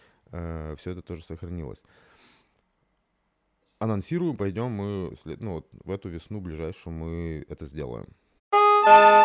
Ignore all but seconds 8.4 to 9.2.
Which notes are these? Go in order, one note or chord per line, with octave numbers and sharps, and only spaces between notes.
G#4
G#3 A5